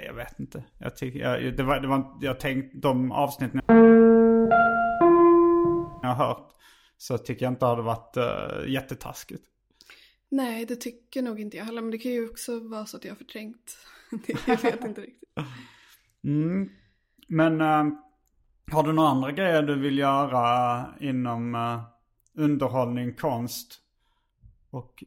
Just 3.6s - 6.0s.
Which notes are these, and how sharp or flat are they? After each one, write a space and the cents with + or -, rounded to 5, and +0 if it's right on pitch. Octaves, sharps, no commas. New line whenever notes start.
A#3 -45
F5 -15
F4 -35